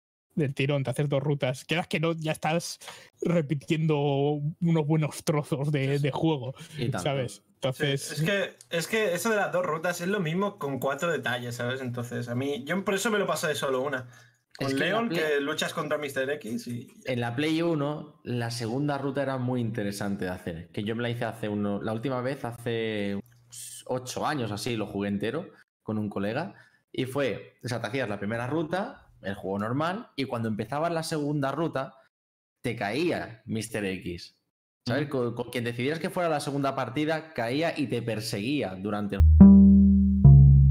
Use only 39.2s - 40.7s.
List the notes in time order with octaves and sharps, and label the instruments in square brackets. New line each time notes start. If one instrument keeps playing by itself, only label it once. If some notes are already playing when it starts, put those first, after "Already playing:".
Already playing: [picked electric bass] D#2
G3
C#2 C#3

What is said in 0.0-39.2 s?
del tirón, te haces dos rutas, quieras que no, ya estás repitiendo unos buenos trozos de, de juego. ¿sabes? Sí, Entonces, es, que, es que eso de las dos rutas es lo mismo con cuatro detalles, ¿sabes? Entonces, a mí, yo por eso me lo pasé de solo una. Con Es que Leon, Play- que luchas contra Mr. X y. En la Play 1, la segunda ruta era muy interesante de hacer. Que yo me la hice hace uno. La última vez, hace ocho años así, lo jugué entero con un colega. Y fue, o sea, te hacías la primera ruta, el juego normal, y cuando empezabas la segunda ruta, te caía Mr. X. ¿Sabes? Con, con quien decidieras que fuera la segunda partida, caía y te perseguía durante el